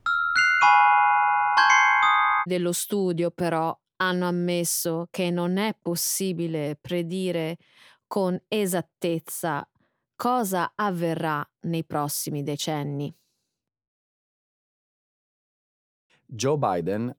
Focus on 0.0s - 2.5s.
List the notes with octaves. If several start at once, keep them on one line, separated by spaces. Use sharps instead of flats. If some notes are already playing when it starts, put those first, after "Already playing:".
E6 F6
F#6 C7 F7
G#5 B5 C#6 D#7
A5 C6 C#6 G6 G#6
C6 C7 C#7
D#6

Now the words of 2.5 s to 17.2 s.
dello studio però hanno ammesso che non è possibile predire con esattezza cosa avverrà nei prossimi decenni. Joe Biden